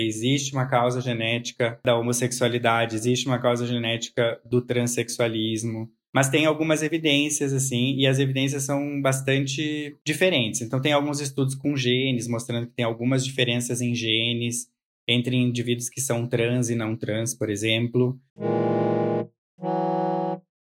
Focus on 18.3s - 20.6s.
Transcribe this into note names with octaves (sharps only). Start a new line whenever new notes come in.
A#2 D#3 E3 G#3
E3 F#3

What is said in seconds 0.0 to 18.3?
Existe uma causa genética da homossexualidade, existe uma causa genética do transexualismo. Mas tem algumas evidências, assim, e as evidências são bastante diferentes. Então, tem alguns estudos com genes, mostrando que tem algumas diferenças em genes entre indivíduos que são trans e não trans, por exemplo.